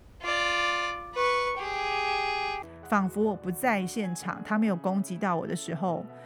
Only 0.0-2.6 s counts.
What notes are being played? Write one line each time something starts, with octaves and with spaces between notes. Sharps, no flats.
F4 D5
B4 C#6
G4 G#4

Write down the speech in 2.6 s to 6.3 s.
仿佛我不在现场，他没有攻击到我的时候，